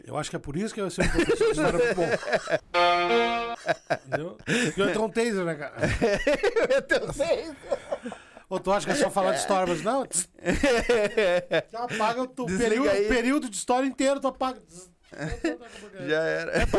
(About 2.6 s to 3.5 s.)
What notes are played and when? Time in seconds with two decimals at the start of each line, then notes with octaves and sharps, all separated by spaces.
2.74 F3
3.08 A#3